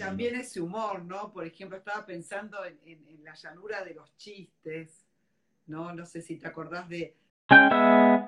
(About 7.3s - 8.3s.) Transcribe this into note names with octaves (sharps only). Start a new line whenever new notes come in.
G#3 C#4 G5 G6
G#3 B3 E5 E6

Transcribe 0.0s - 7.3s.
también ese humor, ¿no? Por ejemplo, estaba pensando en, la llanura de los chistes, ¿no? No sé si te acordás de,